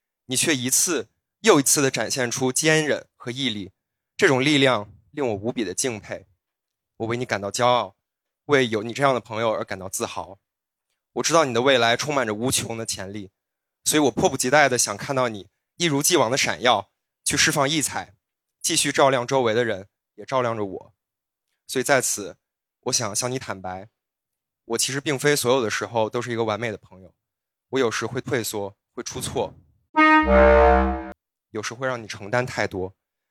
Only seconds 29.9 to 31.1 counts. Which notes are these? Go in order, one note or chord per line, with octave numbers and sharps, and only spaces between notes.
D#4
C2